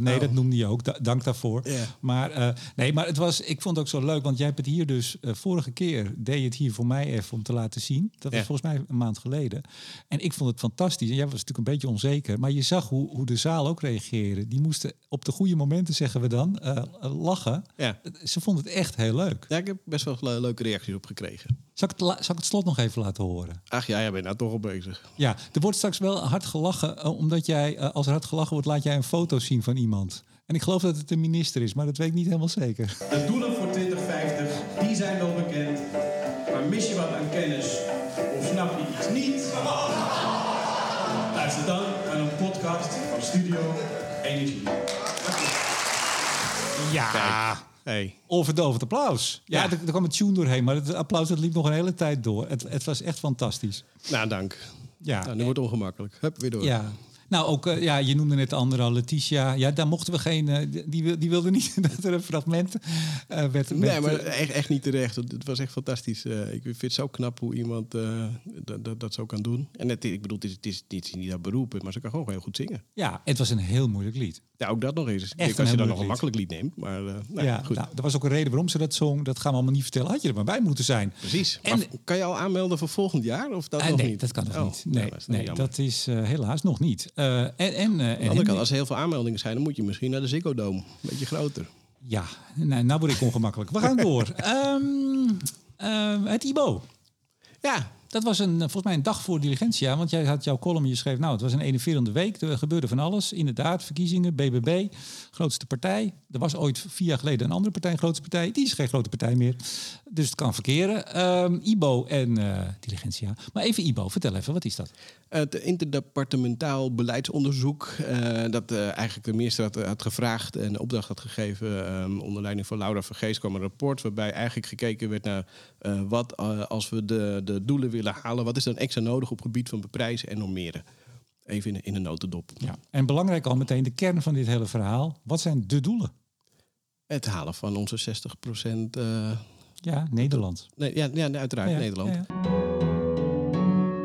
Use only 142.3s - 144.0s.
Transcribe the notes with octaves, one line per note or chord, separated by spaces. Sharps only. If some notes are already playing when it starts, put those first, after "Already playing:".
Already playing: F#3
E2 B4
E2
D3
F#3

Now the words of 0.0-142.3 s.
Nee, Oh. dat noemde je ook. Da- dank daarvoor. Maar, eh, nee, maar het was, ik vond het ook zo leuk, want jij hebt het hier dus eh, vorige keer deed je het hier voor mij even om te laten zien. Dat was Ja. volgens mij een maand geleden. En ik vond het fantastisch. En jij was natuurlijk een beetje onzeker, maar je zag hoe, hoe de zaal ook reageerde. Die moesten op de goede momenten, zeggen we dan, eh, lachen. Ja. Ze vonden het echt heel leuk. ja, ik heb best wel le- leuke reacties op gekregen. Zal ik, het, zal ik het slot nog even laten horen? Ach ja, jij bent nou toch al bezig. Ja, er wordt straks wel hard gelachen, eh, omdat jij, eh, als er hard gelachen wordt, laat jij een foto zien van iemand. En ik geloof dat het een minister is, maar dat weet ik niet helemaal zeker. De doelen voor 2050, kennis of snap je iets niet? Luister dan naar een podcast van Studio Energie. Ja. Hey. Overdovend applaus. Ja, Ja. Er, er kwam een tune doorheen, maar het applaus dat liep nog een hele tijd door. Het, het was echt fantastisch. Nou, dank. Ja, Nou, nu wordt het ongemakkelijk. Hup, weer door. ja. Nou, ook, eh, ja, je noemde net de andere al, Letitia. Ja, daar mochten we geen... eh, die, die wilde niet dat er een fragment eh, werd... werd, Nee, maar echt, echt niet terecht. Het was echt fantastisch. Ik vind het zo knap hoe iemand dat, dat, dat zo kan doen. En het, ik bedoel, het is, het is, het is niet dat beroep, maar ze kan gewoon heel goed zingen. ja, het was een heel moeilijk lied. Ja, ook dat nog eens. Ik denk als je dan nog een makkelijk lied neemt. Maar nou, ja, goed. nou, er was ook een reden waarom ze dat zong. Dat gaan we allemaal niet vertellen. Had je er maar bij moeten zijn. Precies. En- Maar kan je al aanmelden voor volgend jaar? Of dat Ah, nog nee, niet? dat kan nog Oh, niet. nou, Nee, dat is dan nee jammer. dat is helaas nog niet. Eh, en, en, eh, Aan de andere kant, als er heel veel aanmeldingen zijn, dan moet je misschien naar de Ziggo Dome. Een beetje groter. Ja, nou, nou word ik ongemakkelijk. We gaan door. Ehm, ehm, het IBO. Ja, Dat was een, volgens mij een dag voor Diligentia. Want jij had jouw column, je schreef... nou, het was een enerverende week. Er gebeurde van alles. Inderdaad, verkiezingen, BBB, grootste partij. Er was ooit vier jaar geleden een andere partij, grootste partij. Die is geen grote partij meer. Dus het kan verkeren. Um, IBO en uh, Diligentia. Maar even IBO, vertel even, wat is dat? Het interdepartementaal beleidsonderzoek... Uh, dat eigenlijk de minister had, gevraagd en opdracht had gegeven... Um, onder leiding van Laura Vergees kwam een rapport... waarbij eigenlijk gekeken werd naar wat als we de, de doelen willen halen... wat is dan extra nodig op het gebied van beprijzen en normeren? Even in, in een notendop. Ja. En belangrijk al meteen de kern van dit hele verhaal. Wat zijn de doelen? Het halen van onze 60 procent... Uh, ja, Nederland. Nee, ja, ja uiteraard, ja, Nederland.